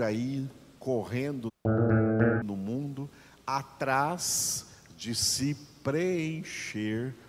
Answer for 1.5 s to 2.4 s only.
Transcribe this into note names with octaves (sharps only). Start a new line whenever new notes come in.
A2
A#2
A2
A#2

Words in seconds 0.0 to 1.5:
aí correndo